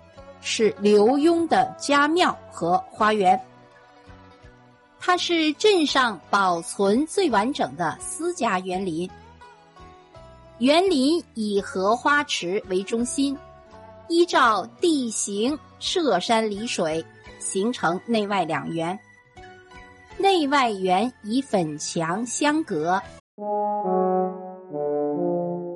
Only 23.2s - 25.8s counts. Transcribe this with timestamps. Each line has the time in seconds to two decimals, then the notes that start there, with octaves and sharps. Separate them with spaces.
23.40 G#3
23.84 F#3
24.71 D3
25.16 F3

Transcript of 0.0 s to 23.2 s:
是刘墉的家庙和花园。它是镇上保存最完整的私家园林。园林以荷花池为中心，依照地形涉山离水，形成内外两园。内外园以粉墙相隔，